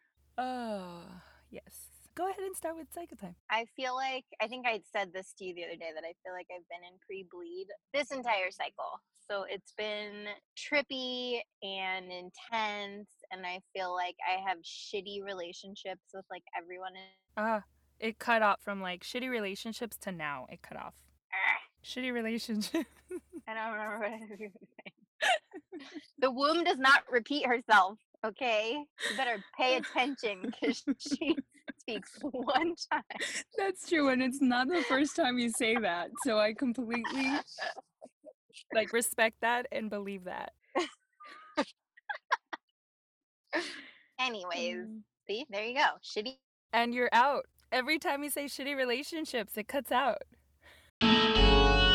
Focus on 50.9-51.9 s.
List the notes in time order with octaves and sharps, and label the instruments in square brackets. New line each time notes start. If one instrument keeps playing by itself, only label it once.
[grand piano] A3 [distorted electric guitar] D#4 E4
[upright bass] G1 F2 [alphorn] C#3 [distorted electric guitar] F#4